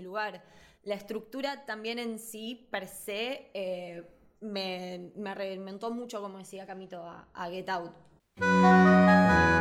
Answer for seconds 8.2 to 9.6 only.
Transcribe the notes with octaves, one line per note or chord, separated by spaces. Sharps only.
F#2 B4
F#4
D#5
G#5
E2 B4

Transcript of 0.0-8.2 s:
lugar. La estructura también en sí, per se, eh, me, me reinventó mucho, como decía Camito, a Get Out